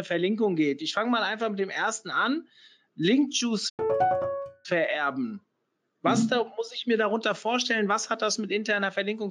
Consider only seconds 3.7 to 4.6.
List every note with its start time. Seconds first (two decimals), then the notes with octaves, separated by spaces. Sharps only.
3.79 A4
3.90 C#5
4.00 F#5
4.11 C#5
4.22 C#5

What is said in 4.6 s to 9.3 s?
vererben. Was mhm. da muss ich mir darunter vorstellen? Was hat das mit interner Verlinkung